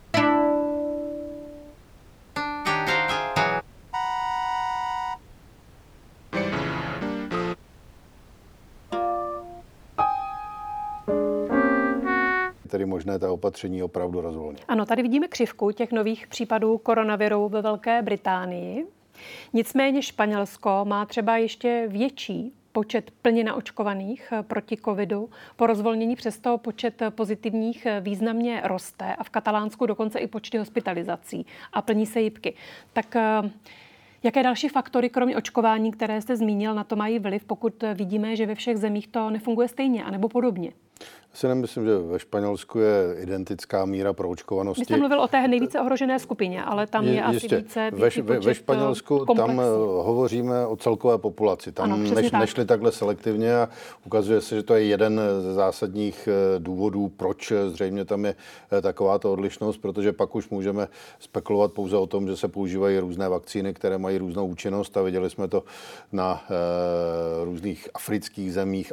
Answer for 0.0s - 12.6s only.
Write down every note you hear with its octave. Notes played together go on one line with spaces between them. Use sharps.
D4 E4
D4
D#3 D4 G4 C#5 D#5 F#5
F#4 C5 F5 G5 A#5
F4 G#4 E5 G5
B2 E3 F#3 F#4 G#4
F#5 A#5 B5
G#2 E3 G3 C5 D5 C#7
A#1 F2 C#3 E3
G3 A#3 D4
A#1 F3 A4 D#6
A#3 F4 D5
G5 G#5 D#6
G#3 D4
A#3 C4 C#4 G4
F#4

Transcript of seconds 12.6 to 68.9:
tedy možné ta opatření opravdu rozvolnit. Ano, tady vidíme křivku těch nových případů koronaviru ve Velké Británii. Nicméně Španělsko má třeba ještě větší počet plně naočkovaných eh, proti covidu. Po rozvolnění přesto počet pozitivních eh, významně roste a v Katalánsku dokonce i počty hospitalizací a plní se jibky. Tak eh, Jaké další faktory, kromě očkování, které jste zmínil, na to mají vliv, pokud vidíme, že ve všech zemích to nefunguje stejně anebo podobně? Si nemyslím, že ve Španělsku je identická míra proočkovanosti. Vy jste mluvil o té nejvíce ohrožené skupině, ale tam je, je asi více ve, ve, ve Španělsku komplexní. tam eh, hovoříme o celkové populaci. Tam ano, než, tak. nešli takhle selektivně a ukazuje se, že to je jeden ze zásadních eh, důvodů, proč zřejmě tam je eh, takováto odlišnost, protože pak už můžeme spekulovat pouze o tom, že se používají různé vakcíny, které mají různou účinnost a viděli jsme to na e, různých afrických zemích,